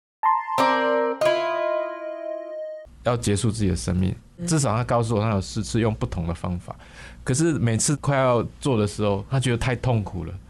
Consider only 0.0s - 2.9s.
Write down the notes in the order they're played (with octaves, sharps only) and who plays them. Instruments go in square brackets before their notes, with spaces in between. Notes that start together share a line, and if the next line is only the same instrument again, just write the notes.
[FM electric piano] A5 A#5 C6
[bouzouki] C4 A#4 D5
[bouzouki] E4 F4 [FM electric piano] D#5